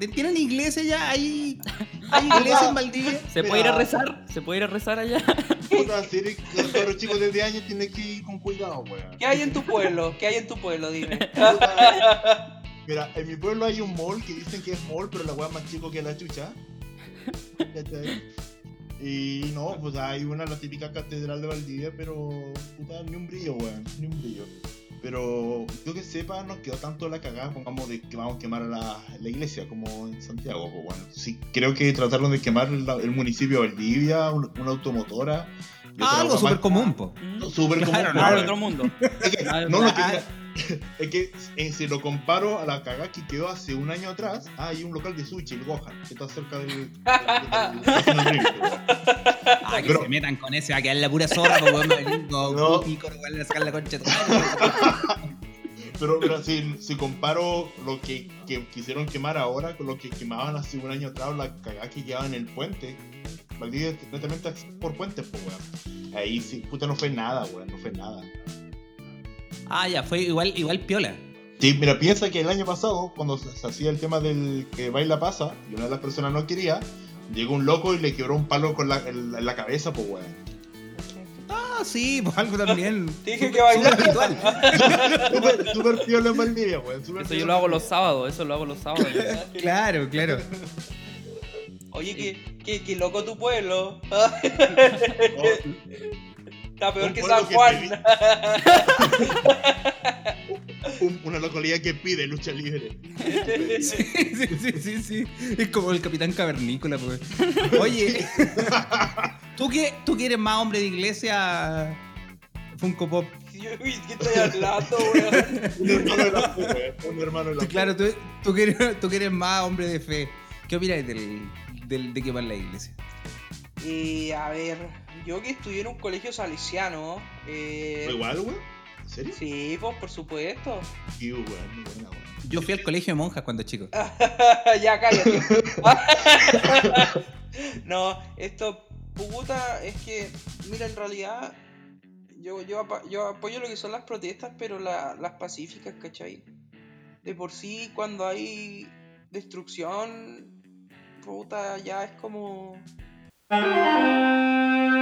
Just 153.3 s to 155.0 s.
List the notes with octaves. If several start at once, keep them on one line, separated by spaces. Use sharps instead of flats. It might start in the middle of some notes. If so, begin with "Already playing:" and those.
G#3
G4
F4
D#4
C4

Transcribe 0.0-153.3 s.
¿Tienen iglesia ya? ¿Hay, hay iglesia en Valdivia? ¿Se puede ir a rezar? ¿Se puede ir a rezar allá? Puta, si eres- los chicos de 10 años tienen que ir con cuidado, weón. ¿Qué hay en tu pueblo? ¿Qué hay en tu pueblo? Dime. Puta, Mira, en mi pueblo hay un mall que dicen que es mall, pero la weá es más chico que la chucha. Y no, pues hay una, la típica catedral de Valdivia, pero puta, ni un brillo, weón, ni un brillo. Pero yo que sepa, nos quedó tanto la cagada, pongamos, de que vamos a quemar a la, la iglesia, como en Santiago. Pues bueno, sí, creo que trataron de quemar el, el municipio de Valdivia, un- una automotora. Ah, algo súper común, po. Súper común, Claro, pues, de bueno. otro mundo. Es que- no, no, que, es que eh, si lo comparo a la cagada que quedó hace un año atrás, ah, hay un local de sushi, el Gohan, que está cerca del. del- del- del- del- Ah, que Pero- se metan con ese, va a quedar la pura zorra, pues weón, gringo, No. pico, a sacar la concha. Pero, pero si, si comparo lo que, que quisieron quemar ahora con lo que quemaban hace un año atrás, la cagada que llevaban en el puente, Valdivia es netamente por puentes, pues, weón. Ahí sí, puta, no fue nada, weón, no fue nada. Ah, ya, fue igual, igual piola. Sí, mira, piensa que el año pasado, cuando se, se hacía el tema del que baila pasa, y una de las personas no quería, llegó un loco y le quebró un palo con la, en, en la cabeza, pues, weón. Ah, sí, pues algo también. Te dije que bailar. Súper super piola en Valdivia, weón. Eso piola yo lo hago los sábados, eso lo hago los sábados. Claro, claro. Oye, qué, qué, qué loco tu pueblo. Está peor Un que San que Juan. Un- una localidad que pide lucha libre. Sí, sí, sí, sí, sí. Es como el capitán cavernícola, pues. Oye, ¿tú que, tú que eres más hombre de iglesia, Funko Pop. Uy, ¿qué estoy hablando, weón? Un hermano de la fe, weón. Un hermano de la Sí, fe. claro, tú, tú, que eres, tú que eres más hombre de fe. ¿Qué opinas del, del, de quemar la iglesia? Eh, a ver, yo que estudié en un colegio salesiano. Eh, ¿Fue igual, weón? ¿En serio? sí, pues por supuesto. Sí, weón, muy buena, weón. Yo fui al colegio de monjas cuando chico. ya, cállate. no, esto, puta, es que, mira, en realidad, yo, yo, yo apoyo lo que son las protestas, pero la- las pacíficas, ¿cachai? De por sí, cuando hay destrucción, puta, ya es como,